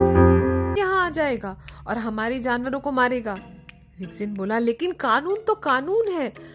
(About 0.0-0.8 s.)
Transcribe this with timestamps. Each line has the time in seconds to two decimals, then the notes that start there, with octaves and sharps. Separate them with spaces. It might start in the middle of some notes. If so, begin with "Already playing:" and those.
Already playing: F2 G4
0.15 F2
0.39 F2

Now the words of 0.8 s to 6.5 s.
यहाँ आ जाएगा और हमारे जानवरों को मारेगा। रिक्सिन बोला, लेकिन कानून तो कानून है।